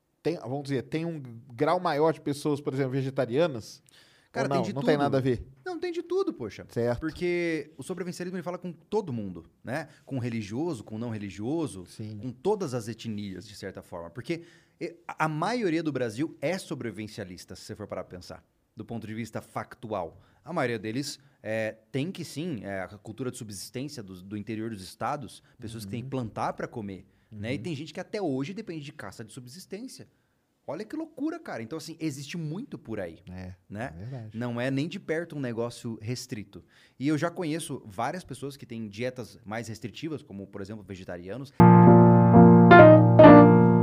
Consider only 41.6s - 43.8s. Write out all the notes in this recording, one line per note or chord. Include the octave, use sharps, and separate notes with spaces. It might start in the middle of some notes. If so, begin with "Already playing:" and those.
Already playing: A#2 F3 A#3
A#2
F3 A#3
F4
A#2 D#4
D#4
F3 A#3 D4